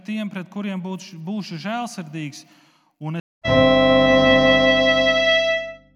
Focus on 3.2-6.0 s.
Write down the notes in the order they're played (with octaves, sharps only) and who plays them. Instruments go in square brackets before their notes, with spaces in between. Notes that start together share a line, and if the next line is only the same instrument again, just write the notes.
[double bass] G1 C4 [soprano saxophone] E5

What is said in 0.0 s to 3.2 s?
tiem, pret kuriem būšu, būšu žēlsirdīgs, un